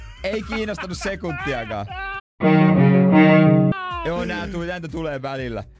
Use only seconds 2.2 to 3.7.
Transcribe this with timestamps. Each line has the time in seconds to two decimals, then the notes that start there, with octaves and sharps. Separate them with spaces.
2.43 D#3 F#3
2.61 F#3
2.77 C#3 F#3
2.95 F#3
3.12 D#3 D#4
3.29 D#4
3.46 C#3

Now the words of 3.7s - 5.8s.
Joo, näitä tulee välillä.